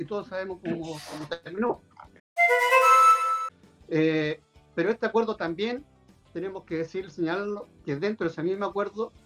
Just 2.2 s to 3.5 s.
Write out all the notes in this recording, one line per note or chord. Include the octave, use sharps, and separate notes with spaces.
F5
B4
B5
C5
E6